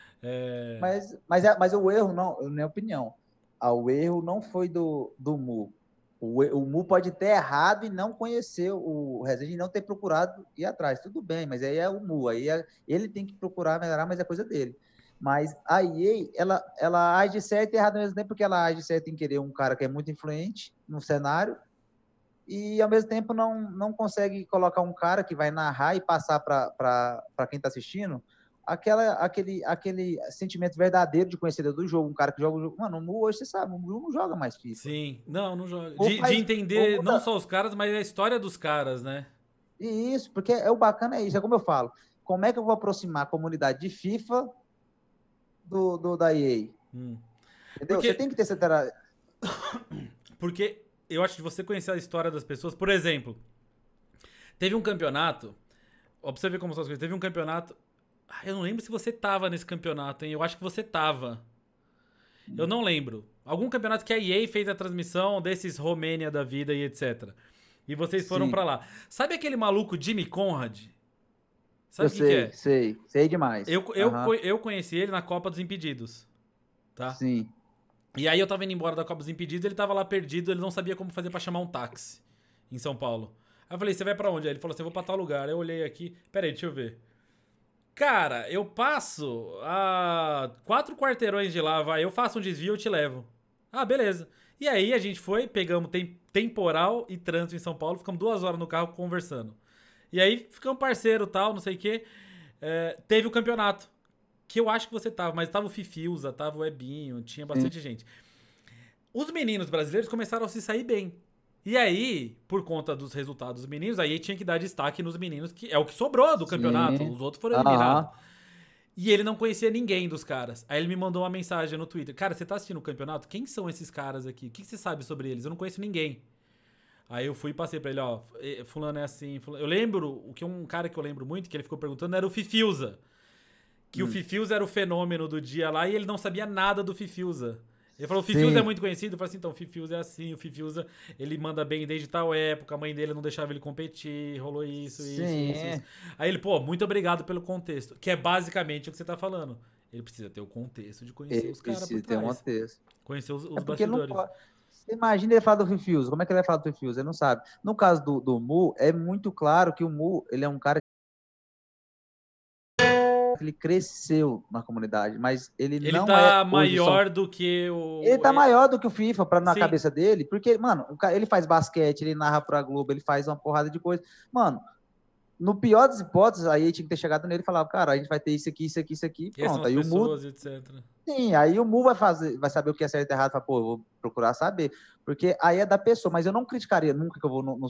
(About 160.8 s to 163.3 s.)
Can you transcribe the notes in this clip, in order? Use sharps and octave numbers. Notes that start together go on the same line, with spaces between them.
B3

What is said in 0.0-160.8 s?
Boa. É... Mas, mas, é, mas o erro, não, na minha opinião, ah, o erro não foi do, do Mu. O, o Mu pode ter errado e não conhecer o Rezende e não ter procurado ir atrás. Tudo bem, mas aí é o Mu. Aí é, ele tem que procurar melhorar, mas é coisa dele. Mas a EA, ela, ela age certo e errado ao mesmo tempo, porque ela age certo em querer um cara que é muito influente no cenário e ao mesmo tempo não, não consegue colocar um cara que vai narrar e passar para quem está assistindo aquela, aquele, aquele sentimento verdadeiro de conhecedor do jogo, um cara que joga o jogo. Mano, o Mu hoje você sabe, o Mu não joga mais FIFA. Sim, não, não joga. De, faz, de entender não só os caras, mas a história dos caras, né? E isso, porque é o bacana é isso, é como eu falo. Como é que eu vou aproximar a comunidade de FIFA do, do da EA? Hum. Entendeu? Porque... Você tem que ter essa. Porque eu acho que você conhecer a história das pessoas, por exemplo, teve um campeonato. Ó, pra você ver como são as coisas. Teve um campeonato eu não lembro se você tava nesse campeonato, hein? Eu acho que você tava. Eu não lembro. Algum campeonato que a EA fez a transmissão desses Romênia da vida e etc. E vocês foram para lá. Sabe aquele maluco Jimmy Conrad? Sabe o que, que, é? Sei, sei demais. Eu, eu, uhum. eu conheci ele na Copa dos Impedidos. Tá? Sim. E aí eu tava indo embora da Copa dos Impedidos, ele tava lá perdido, ele não sabia como fazer para chamar um táxi em São Paulo. Aí eu falei, você vai para onde? Aí ele falou assim, eu vou pra tal lugar. Aí eu olhei aqui, peraí, deixa eu ver. Cara, eu passo a quatro quarteirões de lá, vai. Eu faço um desvio, eu te levo. Ah, beleza. E aí a gente foi, pegamos tem, temporal e trânsito em São Paulo, ficamos duas horas no carro conversando. E aí ficamos parceiro tal, não sei o quê. É, teve o campeonato, que eu acho que você tava, mas tava o Fifiusa, tava o Ebinho, tinha bastante gente. Os meninos brasileiros começaram a se sair bem. E aí, por conta dos resultados dos meninos, aí tinha que dar destaque nos meninos, que é o que sobrou do campeonato. Sim. Os outros foram eliminados. E ele não conhecia ninguém dos caras. Aí ele me mandou uma mensagem no Twitter: Cara, você tá assistindo o campeonato? Quem são esses caras aqui? O que você sabe sobre eles? Eu não conheço ninguém. Aí eu fui e passei pra ele, ó, fulano é assim, fulano... Eu lembro, o que um cara que eu lembro muito, que ele ficou perguntando, era o Fifiusa. Que hum. o Fifiusa era o fenômeno do dia lá e ele não sabia nada do Fifiusa. Ele falou, o Fifiusa é muito conhecido. Eu falei assim, então, o Fifiusa é assim, o Fifiusa, ele manda bem desde tal época, a mãe dele não deixava ele competir, rolou isso, isso, isso, isso. Aí ele, pô, muito obrigado pelo contexto. Que é basicamente o que você tá falando. Ele precisa ter o contexto de conhecer ele os caras por trás. Precisa ter um contexto. Conhecer os, os é bastidores. Pode, Imagina ele falar do Refuse. Como é que ele vai falar do Refuse? Ele não sabe. No caso do, do Mu, é muito claro que o Mu ele é um cara